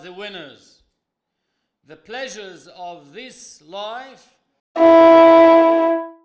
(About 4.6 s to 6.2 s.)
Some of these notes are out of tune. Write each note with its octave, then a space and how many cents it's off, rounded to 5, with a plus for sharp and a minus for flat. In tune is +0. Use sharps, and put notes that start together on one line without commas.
E4 +0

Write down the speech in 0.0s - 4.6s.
the winners. The pleasures of this life